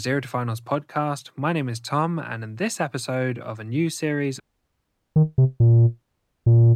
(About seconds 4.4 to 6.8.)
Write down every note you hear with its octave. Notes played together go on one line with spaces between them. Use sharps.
D#3
C3
A#2
A#2